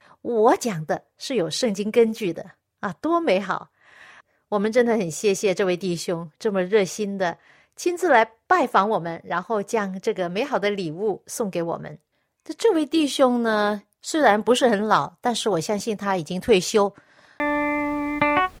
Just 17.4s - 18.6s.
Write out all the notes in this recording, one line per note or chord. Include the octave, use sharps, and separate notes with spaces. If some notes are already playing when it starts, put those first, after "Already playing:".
Already playing: D4
D4
F#4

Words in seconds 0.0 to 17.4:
我讲的是有圣经根据的啊，多美好！我们真的很谢谢这位弟兄这么热心的亲自来拜访我们，然后将这个美好的礼物送给我们。这这位弟兄呢？虽然不是很老，但是我相信他已经退休。